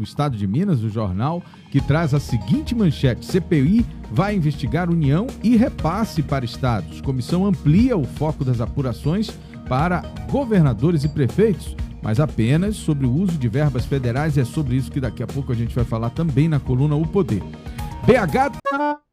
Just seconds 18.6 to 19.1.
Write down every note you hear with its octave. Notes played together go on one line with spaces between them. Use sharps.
C#5
C#4
D4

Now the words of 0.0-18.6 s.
estado de Minas, o jornal, que traz a seguinte manchete: CPI vai investigar União e repasse para estados. Comissão amplia o foco das apurações para governadores e prefeitos, mas apenas sobre o uso de verbas federais, e é sobre isso que daqui a pouco a gente vai falar também na coluna O Poder. BH